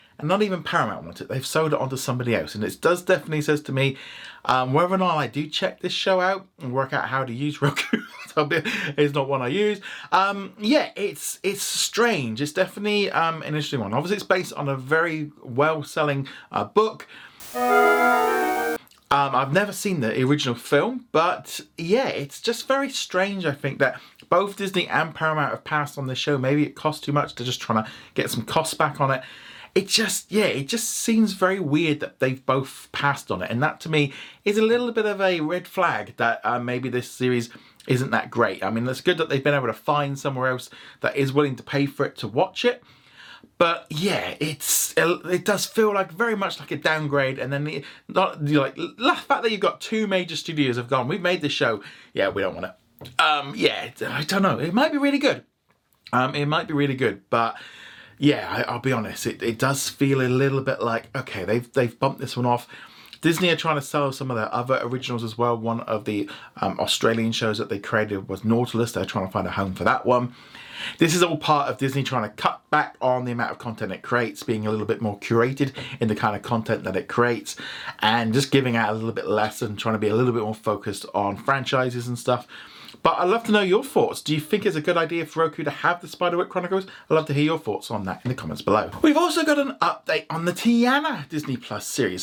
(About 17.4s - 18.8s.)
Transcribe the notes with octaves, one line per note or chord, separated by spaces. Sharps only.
B3 D#5
G#4 F5
E4 F5
B3 F5
A4 A#5
F#4 G5
D#4 F#5
A#3 G5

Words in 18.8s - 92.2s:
Um, I've never seen the original film, but yeah, it's just very strange. I think that both Disney and Paramount have passed on this show. Maybe it cost too much. They're just trying to get some costs back on it it just yeah it just seems very weird that they've both passed on it and that to me is a little bit of a red flag that uh, maybe this series isn't that great i mean it's good that they've been able to find somewhere else that is willing to pay for it to watch it but yeah, it's it does feel like very much like a downgrade, and then the, not like the fact that you've got two major studios have gone. We've made this show, yeah, we don't want it. Um, yeah, I don't know. It might be really good. Um, it might be really good, but yeah, I, will be honest, it, it does feel a little bit like okay, they've they've bumped this one off. Disney are trying to sell some of their other originals as well. One of the um, Australian shows that they created was Nautilus. They're trying to find a home for that one. This is all part of Disney trying to cut back on the amount of content it creates, being a little bit more curated in the kind of content that it creates, and just giving out a little bit less and trying to be a little bit more focused on franchises and stuff. But I'd love to know your thoughts. Do you think it's a good idea for Roku to have the Spiderwick Chronicles? I'd love to hear your thoughts on that in the comments below. We've also got an update on the Tiana Disney Plus series.